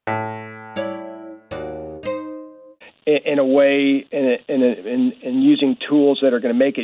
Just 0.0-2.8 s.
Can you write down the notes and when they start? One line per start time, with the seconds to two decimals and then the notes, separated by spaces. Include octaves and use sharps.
0.07 A2
0.76 E4 C#5 D5
1.51 D#2 F#4 D5
2.03 D#4 C5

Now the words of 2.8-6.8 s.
in a way in, in, in, in using tools that are going to make it